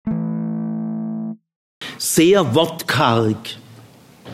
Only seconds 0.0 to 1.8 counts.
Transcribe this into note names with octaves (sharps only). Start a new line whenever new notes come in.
E3 A3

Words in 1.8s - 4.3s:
sehr wortkarg.